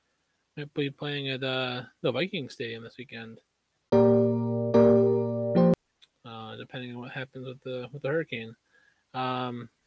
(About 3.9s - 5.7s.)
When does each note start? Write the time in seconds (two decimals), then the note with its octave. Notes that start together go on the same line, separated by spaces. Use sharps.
3.92 A#2 A#3 G4 A#4 D5
4.74 A#2 A#3 G4 A#4 D5
5.55 F3 A#3 G4 C5